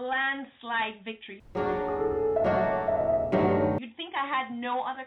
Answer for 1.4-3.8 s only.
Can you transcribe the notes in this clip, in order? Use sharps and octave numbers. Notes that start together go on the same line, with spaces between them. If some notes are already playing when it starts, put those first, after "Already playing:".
F#3 A#3 D4 F#4 G#4
G#4
A4
E5
F#3 A#3 D4 F#4 D#5
E5
D#5
E5
G2 D#3 F#3 A3